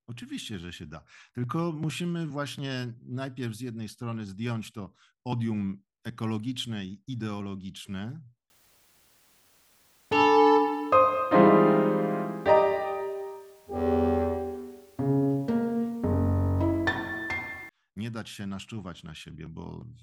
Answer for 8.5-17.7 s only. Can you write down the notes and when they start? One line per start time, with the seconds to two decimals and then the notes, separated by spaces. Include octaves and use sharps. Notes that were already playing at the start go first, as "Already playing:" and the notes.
10.12 D4 A4 G#5 B5
10.92 C5 D#6
11.31 E3 G3 G#3 C4 D#4 F4
12.46 G4 D5 D#5 A#5
13.69 G1 E2 G4
14.99 C#3
15.48 A#3
16.03 F#1
16.60 E4
16.87 A6
17.30 C7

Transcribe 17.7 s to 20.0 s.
nie dać się naszczuwać na siebie, bo